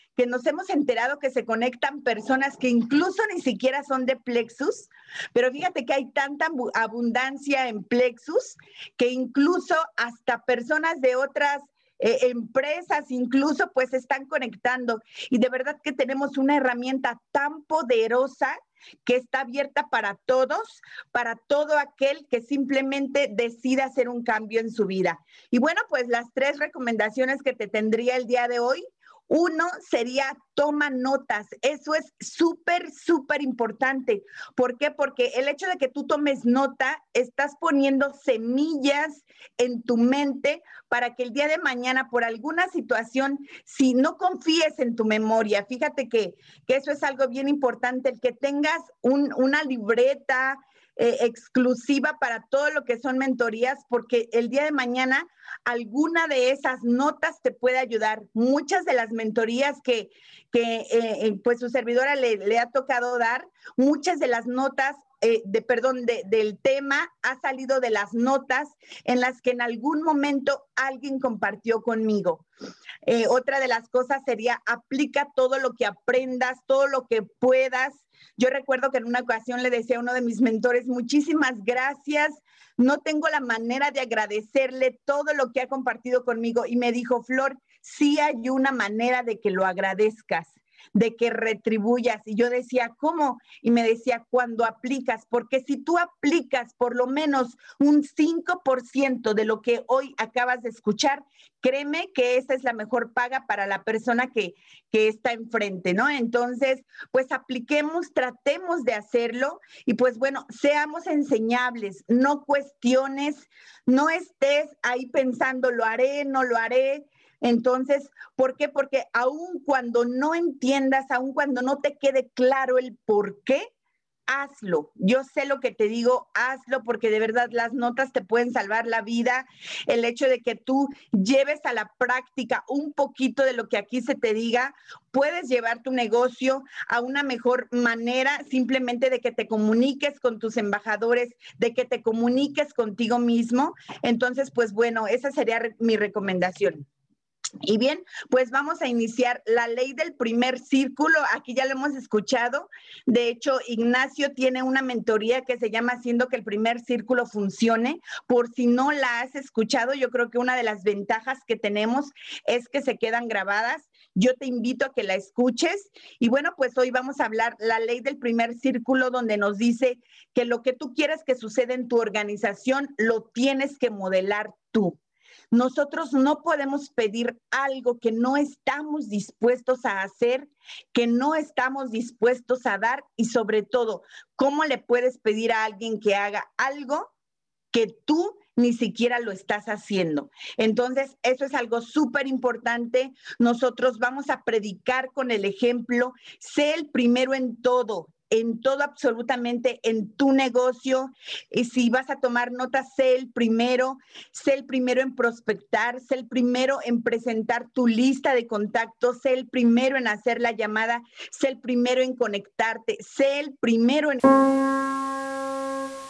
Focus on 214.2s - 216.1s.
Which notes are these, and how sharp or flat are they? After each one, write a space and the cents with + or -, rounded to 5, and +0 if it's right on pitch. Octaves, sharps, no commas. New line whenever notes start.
C#4 -45